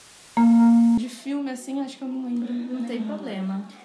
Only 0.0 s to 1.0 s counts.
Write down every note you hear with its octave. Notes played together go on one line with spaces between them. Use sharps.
A#3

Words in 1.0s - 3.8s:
De filme, assim, acho que eu não lembro. Não tem problema.